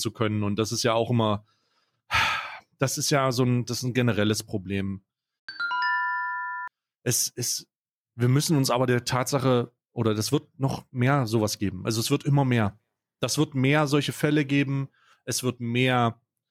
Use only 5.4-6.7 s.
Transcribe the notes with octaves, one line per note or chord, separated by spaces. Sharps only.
G6
F6
B5
A6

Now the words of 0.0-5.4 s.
zu können. Und das ist ja auch immer, das ist ja so ein, das ist ein generelles Problem.